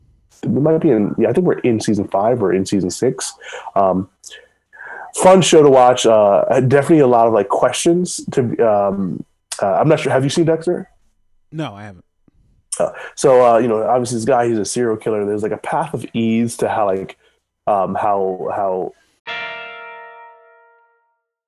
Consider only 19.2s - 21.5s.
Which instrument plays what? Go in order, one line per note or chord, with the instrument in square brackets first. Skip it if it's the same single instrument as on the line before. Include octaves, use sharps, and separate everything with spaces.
[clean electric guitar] A#4 D5 E5 F5